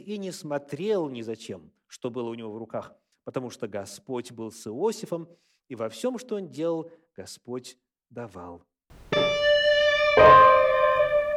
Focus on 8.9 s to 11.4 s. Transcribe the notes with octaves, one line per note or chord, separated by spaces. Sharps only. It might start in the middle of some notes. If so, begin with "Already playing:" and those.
D5
C5 D#5 C6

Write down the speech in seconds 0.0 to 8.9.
и не смотрел ни зачем, что было у него в руках, потому что Господь был с Иосифом, и во всем, что он делал, Господь давал